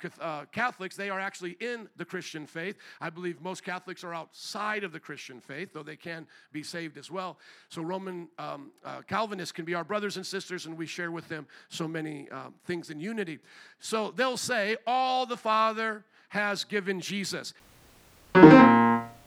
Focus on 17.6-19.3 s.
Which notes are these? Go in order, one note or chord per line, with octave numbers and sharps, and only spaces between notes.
F#3
D#3
C4
A#2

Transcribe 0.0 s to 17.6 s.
uh, Catholics. They are actually in the Christian faith. I believe most Catholics are outside of the Christian faith, though they can be saved as well. So, Roman um, uh, Calvinists can be our brothers and sisters, and we share with them so many uh, things in unity. So, they'll say, All the Father has given Jesus.